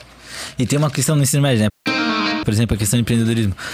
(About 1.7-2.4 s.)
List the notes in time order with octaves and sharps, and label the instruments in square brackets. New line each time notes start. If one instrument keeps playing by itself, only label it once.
[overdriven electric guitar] C4 [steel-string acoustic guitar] D#4
[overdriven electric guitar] A#3
A3
G#3
A#3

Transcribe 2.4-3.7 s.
Por exemplo, a questão de empreendedorismo.